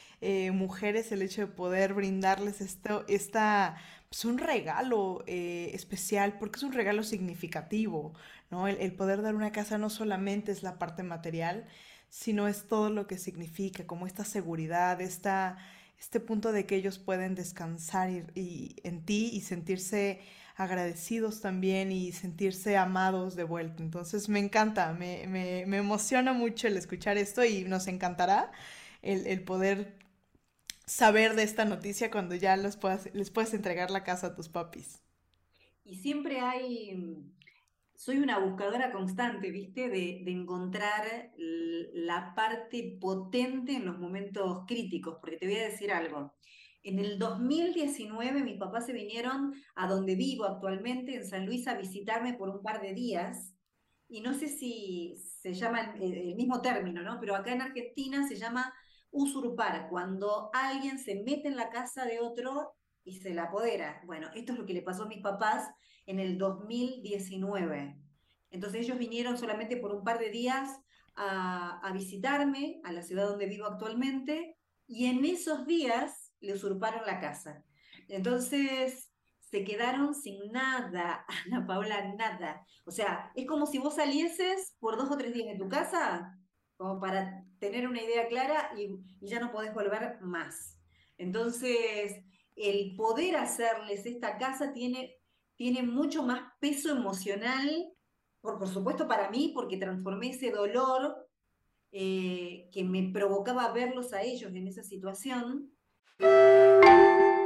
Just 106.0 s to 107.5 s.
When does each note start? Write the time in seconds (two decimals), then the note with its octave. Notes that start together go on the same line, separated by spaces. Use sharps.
106.21 G4 E5
106.83 F4 G5 A5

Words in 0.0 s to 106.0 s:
eh, mujeres, el hecho de poder brindarles esto, esta, pues un regalo eh, especial, porque es un regalo significativo, ¿no? El, poder dar una casa no solamente es la parte material, sino es todo lo que significa, como esta seguridad, esta, este punto de que ellos pueden descansar y en ti y sentirse agradecidos también y sentirse amados de vuelta. Entonces me encanta, me, me, me emociona mucho el escuchar esto y nos encantará el, el poder saber de esta noticia cuando ya les puedas, les puedes entregar la casa a tus papis. Y siempre hay soy una buscadora constante, ¿viste? De, encontrar la parte potente en los momentos críticos, porque te voy a decir algo. En el 2019 mis papás se vinieron a donde vivo actualmente, en San Luis, a visitarme por un par de días. Y no sé si se llama el mismo término, ¿no? Pero acá en Argentina se llama usurpar, cuando alguien se mete en la casa de otro y se la apodera. Bueno, esto es lo que le pasó a mis papás en el 2019. Entonces ellos vinieron solamente por un par de días a, visitarme a la ciudad donde vivo actualmente y en esos días le usurparon la casa. Entonces se quedaron sin nada, Ana Paula, nada. O sea, es como si vos salieses por dos o tres días de tu casa, como para tener una idea clara y, y ya no podés volver más. Entonces, el poder hacerles esta casa tiene, tiene mucho más peso emocional, por, por supuesto para mí, porque transformé ese dolor eh, que me provocaba verlos a ellos en esa situación,